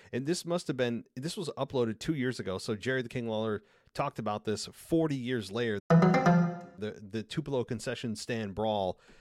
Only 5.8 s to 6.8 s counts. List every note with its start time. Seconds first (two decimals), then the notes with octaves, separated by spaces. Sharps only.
5.91 E3
6.02 F#3
6.14 C4
6.26 F3